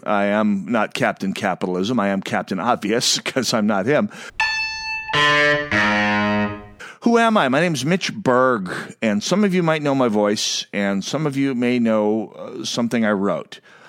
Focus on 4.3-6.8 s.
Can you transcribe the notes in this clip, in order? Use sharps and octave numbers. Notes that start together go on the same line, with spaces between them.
A5
D3
G#2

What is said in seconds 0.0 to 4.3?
I am not Captain Capitalism. I am Captain Obvious because I'm not him.